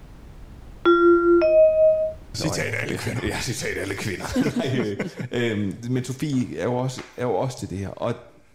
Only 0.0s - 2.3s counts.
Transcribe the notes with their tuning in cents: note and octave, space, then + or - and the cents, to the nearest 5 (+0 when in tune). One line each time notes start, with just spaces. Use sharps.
F4 -25
D#5 +20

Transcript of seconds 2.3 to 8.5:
Citat alle kvinder. Ja, citat alle kvinder. nej, øh, øhm, men Sofie er jo, også, er jo også til det her. Og